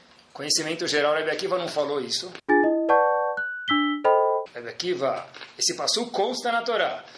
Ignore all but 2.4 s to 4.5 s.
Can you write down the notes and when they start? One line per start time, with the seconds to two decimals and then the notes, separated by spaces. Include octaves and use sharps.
2.49 D4 F4 G#4 G#5 A6
2.63 E4 D#5
2.89 B4 D5 F#5 A5 C#6 G6
3.37 F#6
3.68 D4 E6 B6 G7
4.04 A4 C5 D#5 G5 B5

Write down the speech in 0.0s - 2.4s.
conhecimento geral, Rebbe Akiva não falou isso.